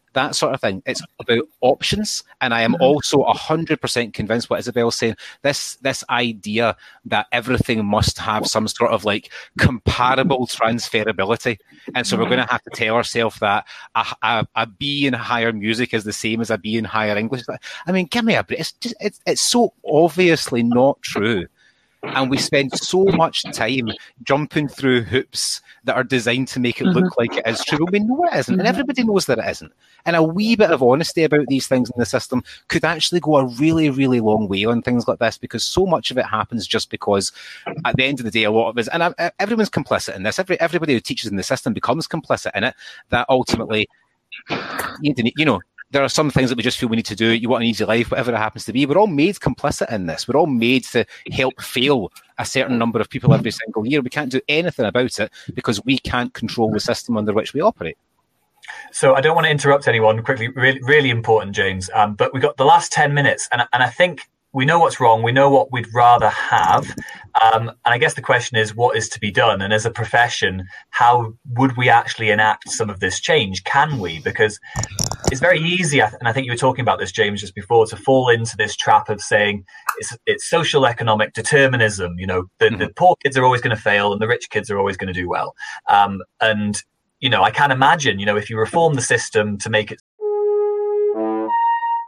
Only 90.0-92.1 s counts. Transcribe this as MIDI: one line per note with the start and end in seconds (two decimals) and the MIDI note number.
90.22 91.10 68
91.14 91.44 45
91.49 92.00 82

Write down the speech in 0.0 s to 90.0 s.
that sort of thing. It's about options. And I am mm-hmm. also 100% convinced what Isabel's saying. This, this idea that everything must have some sort of like comparable transferability. And so we're going to have to tell ourselves that a, a, a B in higher music is the same as a B in higher English. I mean, give me a break. It's, just, it's, it's so obviously not true. And we spend so much time jumping through hoops that are designed to make it look mm-hmm. like it is true. We know it isn't, and mm-hmm. everybody knows that it isn't. And a wee bit of honesty about these things in the system could actually go a really, really long way on things like this because so much of it happens just because at the end of the day, a lot of us, and uh, everyone's complicit in this. Every, everybody who teaches in the system becomes complicit in it. That ultimately, you know, there are some things that we just feel we need to do. You want an easy life, whatever it happens to be. We're all made complicit in this. We're all made to help fail a certain number of people every single year. We can't do anything about it because we can't control the system under which we operate. So I don't want to interrupt anyone quickly. Really, really important, James. Um, but we've got the last ten minutes, and and I think we know what's wrong. We know what we'd rather have. Um, and I guess the question is, what is to be done? And as a profession, how would we actually enact some of this change? Can we? Because it's very easy, and I think you were talking about this, James, just before, to fall into this trap of saying it's, it's social economic determinism. You know, the, mm-hmm. the poor kids are always going to fail, and the rich kids are always going to do well. Um, and you know, I can imagine, you know, if you reform the system to make it